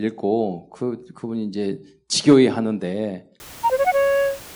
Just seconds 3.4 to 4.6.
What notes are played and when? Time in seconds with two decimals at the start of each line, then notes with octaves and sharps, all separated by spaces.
3.63 A#5
3.71 C5
3.78 C#5
3.86 F#5
3.93 C#5